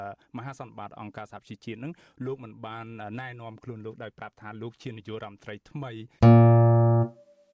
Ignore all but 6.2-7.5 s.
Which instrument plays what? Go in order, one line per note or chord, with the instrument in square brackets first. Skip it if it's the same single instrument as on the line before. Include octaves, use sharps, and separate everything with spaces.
[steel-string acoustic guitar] A#2